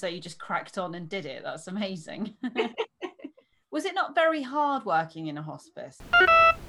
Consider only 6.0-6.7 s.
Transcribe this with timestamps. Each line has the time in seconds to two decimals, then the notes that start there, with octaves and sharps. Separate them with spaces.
6.13 F5
6.20 F#4
6.27 E5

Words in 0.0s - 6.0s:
So you just cracked on and did it. That's amazing. was it not very hard working in a hospice?